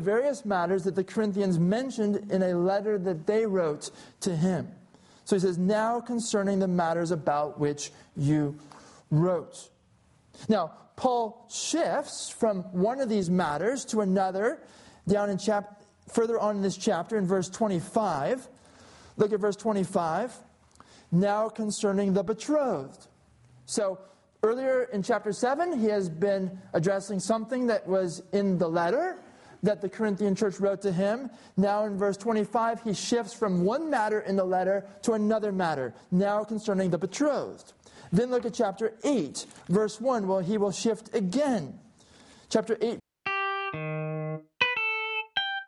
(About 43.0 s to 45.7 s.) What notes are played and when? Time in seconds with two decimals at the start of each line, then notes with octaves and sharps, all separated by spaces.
43.26 G4
43.74 D#3
44.61 B4
44.77 A4
45.37 G5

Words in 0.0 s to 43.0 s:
various matters that the Corinthians mentioned in a letter that they wrote to him. So he says, Now concerning the matters about which you wrote. Now, Paul shifts from one of these matters to another down in chap- further on in this chapter in verse 25. Look at verse 25. Now concerning the betrothed. So, earlier in chapter 7, he has been addressing something that was in the letter that the Corinthian church wrote to him. Now in verse 25, he shifts from one matter in the letter to another matter, now concerning the betrothed. Then look at chapter 8, verse 1. Well, he will shift again. Chapter 8,